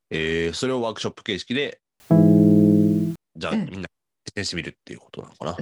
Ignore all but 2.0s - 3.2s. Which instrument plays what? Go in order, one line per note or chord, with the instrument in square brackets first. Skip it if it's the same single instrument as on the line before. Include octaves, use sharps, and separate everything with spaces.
[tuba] G#2 [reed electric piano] E3 E4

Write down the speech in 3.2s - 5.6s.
じゃあうんみんな実践してみるっていうことなのかな？